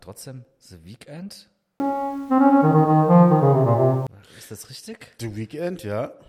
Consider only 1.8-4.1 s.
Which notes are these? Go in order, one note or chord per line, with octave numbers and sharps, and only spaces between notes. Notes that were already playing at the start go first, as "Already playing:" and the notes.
Already playing: C#4
C4
C#4
C#4
D#3
D#3
D#3
F3
D#3
C#3
C3
A#2
C3